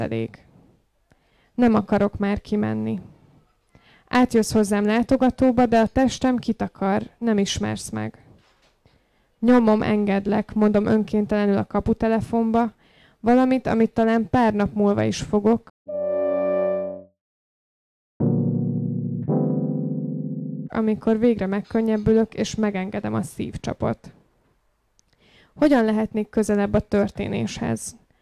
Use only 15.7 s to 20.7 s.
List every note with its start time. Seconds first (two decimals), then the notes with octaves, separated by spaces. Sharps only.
15.88 F#2 F#3 C#4 D5
18.20 A#2 D3 F3 F#3 A#3 B3
19.28 D3 E3 G3 A3 B3 C4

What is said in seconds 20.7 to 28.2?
amikor végre megkönnyebbülök és megengedem a szívcsapot. Hogyan lehetnék közelebb a történéshez?